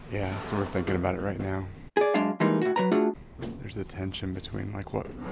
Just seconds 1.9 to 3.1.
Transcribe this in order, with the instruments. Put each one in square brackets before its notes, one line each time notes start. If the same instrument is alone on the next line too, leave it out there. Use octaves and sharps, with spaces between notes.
[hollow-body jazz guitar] G#4 D5
F#2 G#3 D4 F5
E3 G3 G#3 A#3 D#4
A2 F#4
F#3 B4 A#5
A3 D4 F4 F#4 G#4